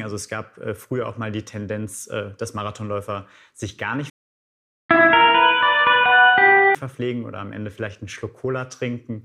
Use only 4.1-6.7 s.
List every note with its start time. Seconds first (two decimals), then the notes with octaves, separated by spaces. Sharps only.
4.91 E4
5.13 A#4
5.34 B4
5.62 D5
5.87 B4
6.06 F#5
6.38 G4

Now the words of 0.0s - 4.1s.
Also es gab äh, früher auch mal die Tendenz, äh, dass Marathonläufer sich gar nicht